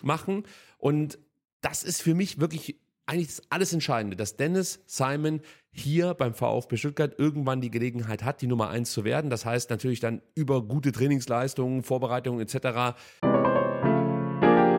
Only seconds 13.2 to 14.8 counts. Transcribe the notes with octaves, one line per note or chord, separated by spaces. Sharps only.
C3 E3 G#3 B3 D5
C#5
C5
C#5
C#3 F3 A3
F3 A#3 D4 G#4
G4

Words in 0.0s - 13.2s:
machen. Und das ist für mich wirklich eigentlich das alles Entscheidende, dass Dennis Simon hier beim VfB Stuttgart irgendwann die Gelegenheit hat, die Nummer eins zu werden. Das heißt natürlich dann über gute Trainingsleistungen, Vorbereitungen etc.